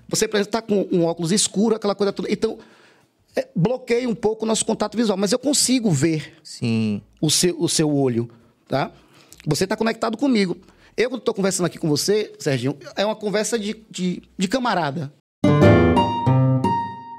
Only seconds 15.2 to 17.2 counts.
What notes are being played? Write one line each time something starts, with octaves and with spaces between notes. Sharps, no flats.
D3 D4
E2 A2 C#3 F4 D5
A#5
C3
A#5